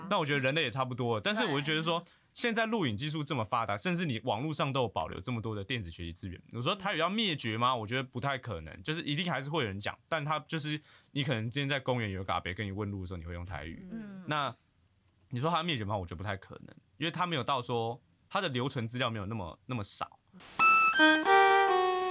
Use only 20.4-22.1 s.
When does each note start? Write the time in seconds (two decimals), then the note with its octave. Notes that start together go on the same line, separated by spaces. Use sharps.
20.60 E6
20.96 D#4 G6
21.26 G4 A#4
21.68 F#4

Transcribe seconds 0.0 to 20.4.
那我觉得人类也差不多了。但是我就觉得说，现在录影技术这么发达，甚至你网络上都有保留这么多的电子学习资源，我说台语要灭绝吗？我觉得不太可能，就是一定还是会有人讲，但他就是你可能今天在公园有个阿伯跟你问路的时候，你会用台语，嗯，那你说它灭绝吗？我觉得不太可能，因为他没有到说他的留存资料没有那么那么少，